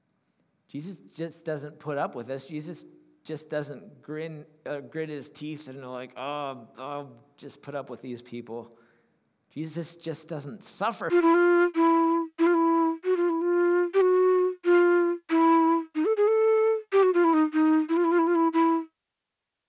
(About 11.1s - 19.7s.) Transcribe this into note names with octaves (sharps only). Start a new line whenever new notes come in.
F4
E4
F4
E4
E4
F4
E4
F#4
F4
E4
F4
G4
F#4
F4
E4
D#4
A4
G#4
A4
G4
F#4
F4
E4
D#4
D#4
E4
F4
E4
F4
E4
F4
E4
E4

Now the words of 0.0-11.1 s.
Jesus just doesn't put up with us. Jesus just doesn't grin, uh, grit his teeth and like, oh, I'll just put up with these people. Jesus just doesn't suffer